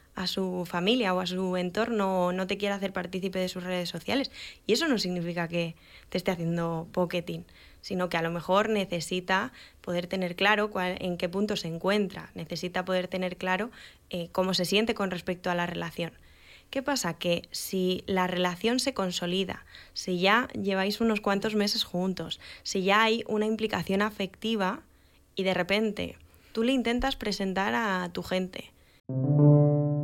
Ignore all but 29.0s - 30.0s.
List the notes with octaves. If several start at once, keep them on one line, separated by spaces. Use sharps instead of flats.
C3
D3
D3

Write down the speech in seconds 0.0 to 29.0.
a su familia o a su entorno o no te quiere hacer partícipe de sus redes sociales. Y eso no significa que te esté haciendo pocketing, sino que a lo mejor necesita poder tener claro cuál, en qué punto se encuentra, necesita poder tener claro eh, cómo se siente con respecto a la relación. ¿Qué pasa? Que si la relación se consolida, si ya lleváis unos cuantos meses juntos, si ya hay una implicación afectiva y de repente tú le intentas presentar a tu gente,